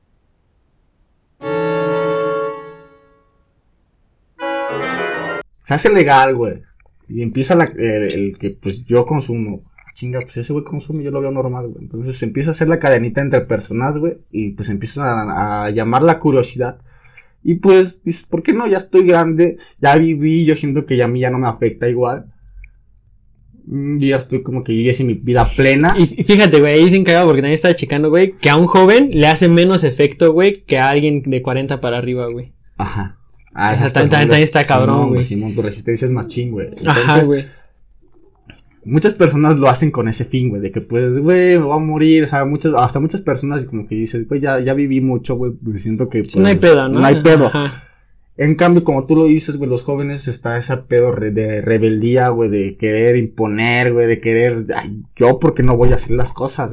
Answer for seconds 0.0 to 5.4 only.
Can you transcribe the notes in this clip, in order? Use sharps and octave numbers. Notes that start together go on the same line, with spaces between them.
D3 E3 C#4 D#4 A4
C#4 E4 B4
C#2 A2 C#3 B3
D#2 E3 F3 C4
D#4 F4 F#4 G#4 B4
C#2 G2 E3 D#4 A#5
C#2 D3 C5 C6 F6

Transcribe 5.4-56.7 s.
se hace legal, güey. Y empieza la, el que pues yo consumo. Chinga, pues ese güey consume, yo lo veo normal, güey. Entonces se empieza a hacer la cadenita entre personas, güey. Y pues empieza a, llamar la curiosidad. Y pues dices, ¿por qué no? Ya estoy grande, ya viví, yo siento que ya a mí ya no me afecta igual. Mm, y ya estoy como que viví así mi vida plena. Y fíjate, güey, ahí sin cagado porque nadie está checando, güey, que a un joven le hace menos efecto, güey, que a alguien de 40 para arriba, güey. Ajá. Ah, esa también, está cabrón, güey. Simón, tu resistencia es más ching, güey. Ajá, güey. Muchas personas lo hacen con ese fin, güey, de que pues, güey, me voy a morir, o sea, muchas, hasta muchas personas como que dices, güey, ya, ya viví mucho, güey, siento que pues, no hay pedo, ¿no? No hay pedo. En cambio, como tú lo dices, güey, los jóvenes está ese pedo de rebeldía, güey, de querer imponer, güey, de querer, ay, yo porque no voy a hacer las cosas,